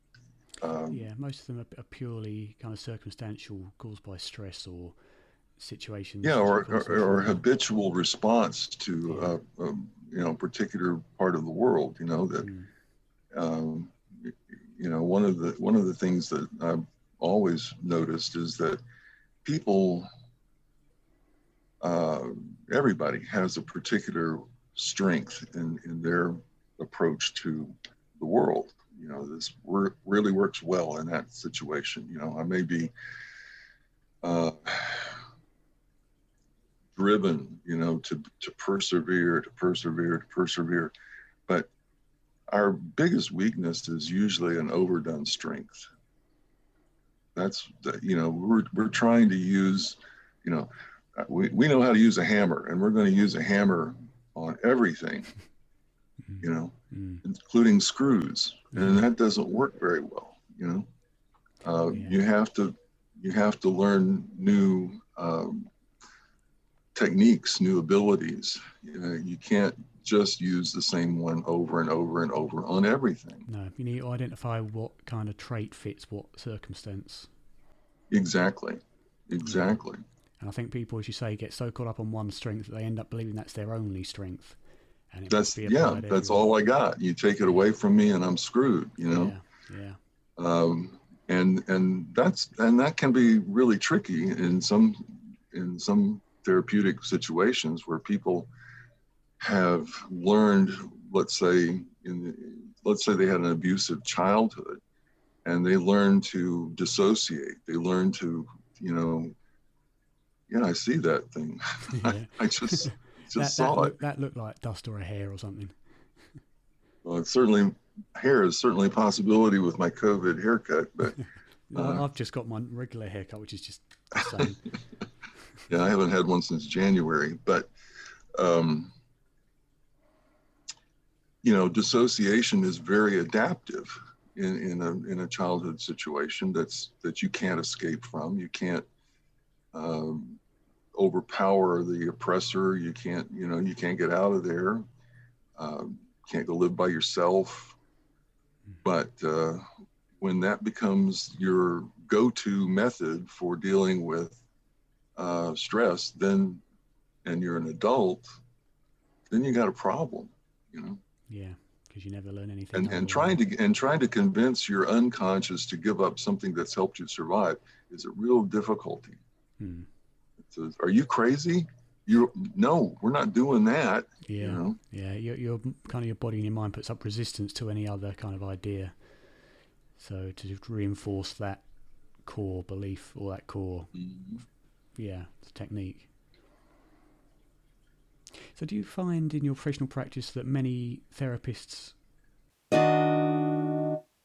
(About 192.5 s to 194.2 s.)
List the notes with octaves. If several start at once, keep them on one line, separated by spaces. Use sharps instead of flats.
D#3 D4 F#4 D#5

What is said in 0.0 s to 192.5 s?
Um, yeah, most of them are, are purely kind of circumstantial, caused by stress or situations. Yeah, or, or, or habitual response to yeah. uh, um, you know particular part of the world. You know that. Mm. Um, you know, one of the one of the things that I've always noticed is that people, uh, everybody has a particular strength in in their approach to the world. You know, this really works well in that situation. You know, I may be. Uh, driven, you know, to to persevere, to persevere, to persevere. But our biggest weakness is usually an overdone strength. That's the, you know we're we're trying to use, you know, we we know how to use a hammer, and we're going to use a hammer on everything, you know, mm. including screws, and that doesn't work very well. You know, uh, yeah. you have to you have to learn new um, techniques, new abilities. You, know, you can't just use the same one over and over and over on everything. No, you need to identify what kind of trait fits what circumstance. Exactly. Exactly. And I think people, as you say, get so caught up on one strength that they end up believing that's their only strength. That's yeah, that's all I got. You take it away from me, and I'm screwed. You know. Yeah. yeah. Um, and and that's and that can be really tricky in some in some therapeutic situations where people have learned, let's say, in the, let's say they had an abusive childhood, and they learn to dissociate. They learn to, you know, yeah, I see that thing. Yeah. I, I, just just that, saw that it. that looked like dust or a hair or something. Well, it's certainly hair is certainly a possibility with my COVID haircut, but uh, I've just got my regular haircut, which is just the same. Yeah, I haven't had one since January, but um, you know, dissociation is very adaptive in, in a in a childhood situation that's that you can't escape from. You can't um, overpower the oppressor. You can't you know you can't get out of there. Um, can't go live by yourself. But uh, when that becomes your go-to method for dealing with uh, stress, then and you're an adult, then you got a problem, you know. Yeah, because you never learn anything. And, and trying to and trying to convince your unconscious to give up something that's helped you survive is a real difficulty. Hmm. Says, Are you crazy? You no, we're not doing that. Yeah, you know? yeah. Your, your kind of your body and your mind puts up resistance to any other kind of idea. So to reinforce that core belief or that core mm-hmm yeah, the technique. So, do you find in your professional practice that many therapists